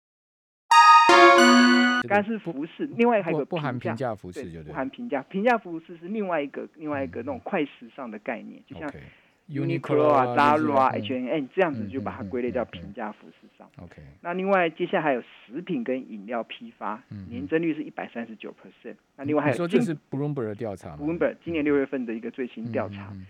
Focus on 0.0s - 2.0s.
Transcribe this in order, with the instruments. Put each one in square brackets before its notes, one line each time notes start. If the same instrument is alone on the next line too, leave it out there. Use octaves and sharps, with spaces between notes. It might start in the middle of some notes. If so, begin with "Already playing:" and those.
[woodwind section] G#5 D#6 [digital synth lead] A#5
[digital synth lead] F4 [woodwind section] C#5
[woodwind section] B3 [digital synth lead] F#6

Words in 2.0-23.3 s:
刚是服饰，另外还有个不含平价服饰，就不含平价。平价服饰是另外一个另外一个那种快时尚的概念，就像 Uniqlo 啊、Zara 啊、H&M 这样子，就把它归类到平价服饰上。OK。那另外接下来还有食品跟饮料批发，年增率是一百三十九 percent。那另外还有说这是 Bloomberg 的调查，Bloomberg 今年六月份的一个最新调查。